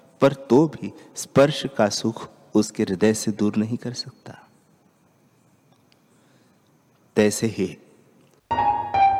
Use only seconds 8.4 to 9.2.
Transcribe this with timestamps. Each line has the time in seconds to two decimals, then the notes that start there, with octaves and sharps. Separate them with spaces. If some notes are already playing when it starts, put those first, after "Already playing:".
8.51 A#5
8.58 G#5
8.94 G5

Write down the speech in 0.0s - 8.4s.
पर तो भी स्पर्श का सुख उसके हृदय से दूर नहीं कर सकता। तैसे ही